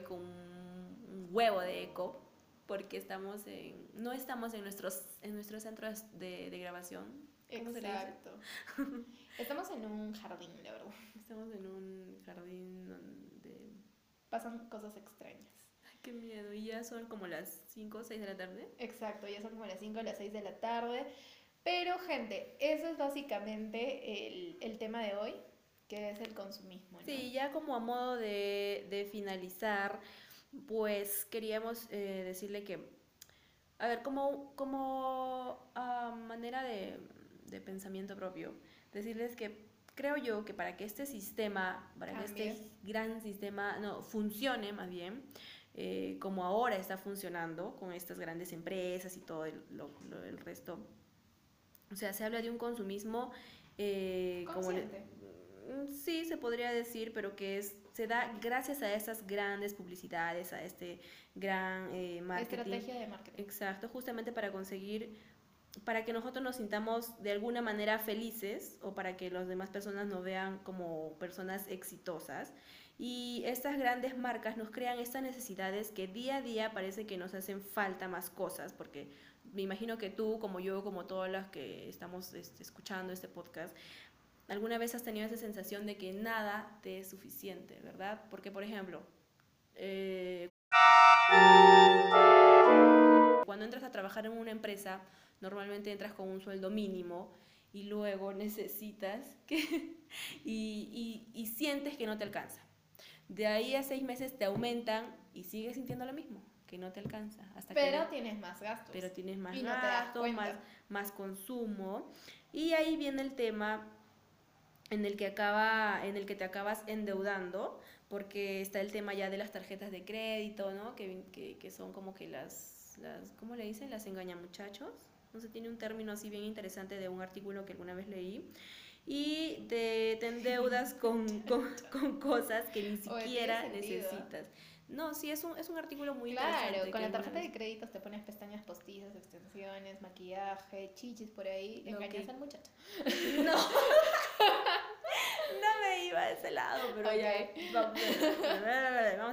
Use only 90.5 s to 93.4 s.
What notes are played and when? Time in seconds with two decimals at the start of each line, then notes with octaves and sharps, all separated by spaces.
90.73 F5 F#5 A#5 D6 E6
91.31 F#3 G4 A#4 A5 A#5 A6
92.12 F#4 G#4 A4 D5 E5 F5
92.66 A#3 D#4 B4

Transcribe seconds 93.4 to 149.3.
cuando entras a trabajar en una empresa, normalmente entras con un sueldo mínimo y luego necesitas que, y, y- y sientes que no te alcanza. De ahí a seis meses te aumentan y sigues sintiendo lo mismo, que no te alcanza. Hasta que Pero no- tienes más gastos. pero tienes más Y no más, más consumo. Y ahí viene el tema en el que acaba, en el que te acabas endeudando, porque está el tema ya de las tarjetas de crédito, ¿no? Que, que, que son como que las, las, ¿cómo le dicen? Las engañamuchachos. No sé, tiene un término así bien interesante de un artículo que alguna vez leí. Y te, te endeudas con, con, con cosas que ni siquiera necesitas. No, sí, es un, es un artículo muy Claro, interesante. con que la tarjeta de créditos te pones pestañas postizas, extensiones, maquillaje, chichis por ahí, engañas que- al muchacho. No. no me iba a ese lado, pero ya. Ok. Vamos, vamos